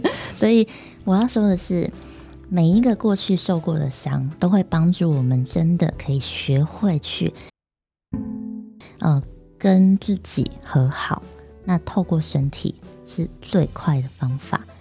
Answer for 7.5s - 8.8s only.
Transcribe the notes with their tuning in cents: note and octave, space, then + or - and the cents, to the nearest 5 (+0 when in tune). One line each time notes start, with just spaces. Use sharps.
A3 -35 C4 -45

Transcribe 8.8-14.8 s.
呃，跟自己和好。那透过身体是最快的方法，